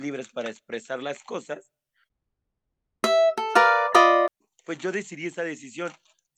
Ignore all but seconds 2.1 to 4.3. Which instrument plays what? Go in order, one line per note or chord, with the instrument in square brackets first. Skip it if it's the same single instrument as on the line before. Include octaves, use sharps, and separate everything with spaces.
[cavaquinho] E5
A4
A#4 B4 D5 F5
F4 D5 D#5 B5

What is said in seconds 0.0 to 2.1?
libres para expresar las cosas,